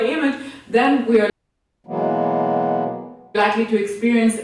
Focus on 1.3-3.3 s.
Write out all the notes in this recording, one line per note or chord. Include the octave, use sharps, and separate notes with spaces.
B2 E3 F#3 G#3 A#3 B3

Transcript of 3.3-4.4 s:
likely to experience